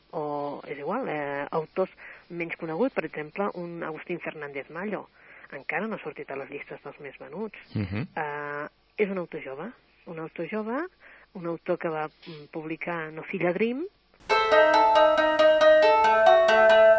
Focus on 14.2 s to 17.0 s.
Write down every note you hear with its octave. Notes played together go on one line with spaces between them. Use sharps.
A4 C5 E5
D#4
A4
D#4
D#4
D#4
D#4
A4
A3
F#4
A3
A3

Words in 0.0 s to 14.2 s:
o és igual, eh, autors menys coneguts, per exemple, un Agustín Fernández Mallo, encara no ha sortit a les llistes dels més venuts. Uh mhm. -huh. eh, és un autor jove, un autor jove, un autor que va mm, publicar No filla Dream,